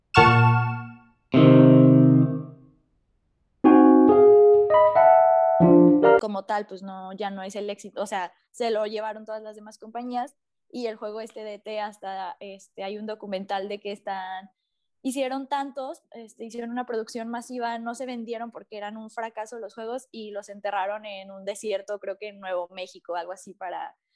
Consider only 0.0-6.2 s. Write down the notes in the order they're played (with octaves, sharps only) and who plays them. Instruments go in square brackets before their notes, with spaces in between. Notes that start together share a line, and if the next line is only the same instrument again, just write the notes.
[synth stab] A#2 F#5 A5 C#6 F6 E7
[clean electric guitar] C3 D#3
[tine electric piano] C4 D#4 F#4 G5 G#5
G#4 F5
D#5 B5
E5 F#5 A5
F3 D4 F4
G4 A#4 D5 F5 A#5 F6